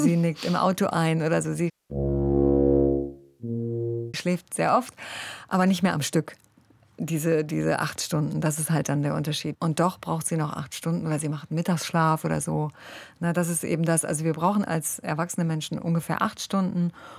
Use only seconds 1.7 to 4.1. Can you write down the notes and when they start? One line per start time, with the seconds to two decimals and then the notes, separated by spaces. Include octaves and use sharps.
1.91 C#2
3.43 A#2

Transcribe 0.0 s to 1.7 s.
sie nickt im Auto ein oder so. Sie